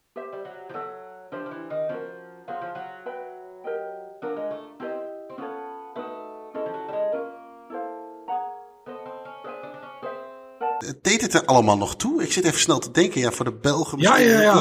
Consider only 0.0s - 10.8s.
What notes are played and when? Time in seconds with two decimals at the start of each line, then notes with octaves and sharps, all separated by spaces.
0.16 G4 C5 E5
0.32 G3
0.45 F#3
0.69 F3
0.74 F#3 A4 C#5 E5
1.32 F3 D4 G4 C5 E5
1.46 F3
1.51 E3
1.70 D#3
1.89 F3 C#4 F#4 A#4
2.48 F#3 F4 G#4 C5 F5
2.61 F3
2.75 F#3
3.06 B4 E5 G5 B5
3.64 G4 A#4 D#5 G5
4.22 F#3 D4 F4 A#4
4.36 G#3
4.51 A3
4.80 C4 E4 G4 A#4 D#5
5.29 C4
5.38 B3 C#4 F4 A4 C#5
5.96 A3 D#4 F#4 B4 E5
6.54 G#3 C#4 E4 A4
6.66 F3
6.74 F#3
6.88 G3
6.93 G#3
7.12 A#3 C#4 F4 A#4
7.70 E4 A4 C5 F5
8.28 G#4 C#5 F#5 A#5
8.86 B3 A4 C5 D#5
9.06 C4
9.25 C#4
9.44 D4 G#4 C5 E5 G#5
9.63 D4
9.74 D4
9.82 C#4
10.02 C4 G#4 C5 E5
10.60 A#4 D5 F#5 A5